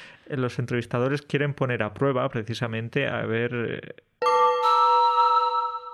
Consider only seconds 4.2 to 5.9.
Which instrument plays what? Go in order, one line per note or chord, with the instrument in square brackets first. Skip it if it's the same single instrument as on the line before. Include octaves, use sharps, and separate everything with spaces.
[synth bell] B4 D6 [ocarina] A5
[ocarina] A#5 [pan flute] E6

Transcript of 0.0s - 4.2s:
eh, los entrevistadores quieren poner a prueba, precisamente, a ver,